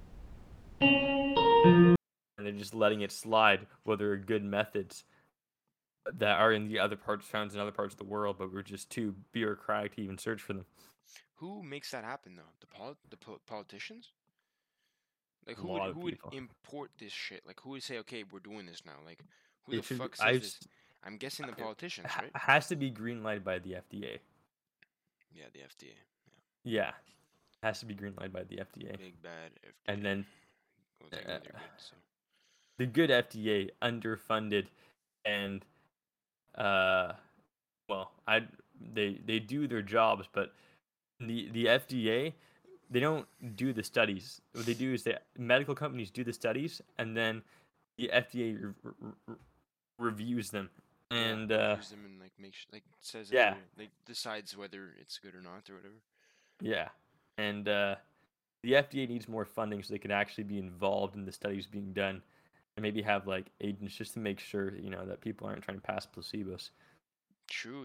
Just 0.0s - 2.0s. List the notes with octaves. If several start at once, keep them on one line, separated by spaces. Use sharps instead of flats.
C#4
A#4
F3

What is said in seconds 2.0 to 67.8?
and they're just letting it slide. Well, there are good methods that are in the other parts, found in other parts of the world, but we're just too bureaucratic to even search for them. Who makes that happen though? The pol- the po- politicians? Like who would, who would import this shit? Like who would say, okay, we're doing this now? Like who the It should fuck says I've this? I'm guessing the politicians, right? has to be green lighted by the FDA. Yeah, the FDA, Yeah, yeah. has to be green lighted by the FDA, big bad FDA. and then well, uh, good. So the good FDA underfunded and uh well I they they do their jobs but the the FDA they don't do the studies what they do is the medical companies do the studies and then the FDA re- re- re- reviews them Yeah, and uh use them and like make sh- like says yeah. like decides whether it's good or not or whatever. yeah and uh the FDA needs more funding so they can actually be involved in the studies being done and maybe have like agents just to make sure you know that people aren't trying to pass placebos True.